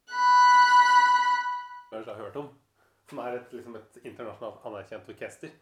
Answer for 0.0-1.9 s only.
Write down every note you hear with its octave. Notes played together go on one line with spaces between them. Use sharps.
B5 F#6